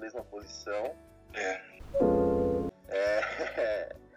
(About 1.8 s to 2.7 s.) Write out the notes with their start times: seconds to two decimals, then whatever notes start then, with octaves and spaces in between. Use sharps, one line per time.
1.94 C#5
2.00 F2 F3 G#3 C#4 F4 B4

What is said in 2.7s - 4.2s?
É, Não,